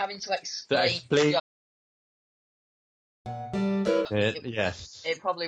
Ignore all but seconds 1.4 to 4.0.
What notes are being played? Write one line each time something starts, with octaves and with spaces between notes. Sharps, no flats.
A#2 F#5
G3 A4 D5
E4 A#4 B4 C#5 D5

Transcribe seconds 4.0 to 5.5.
it, it, yes. it probably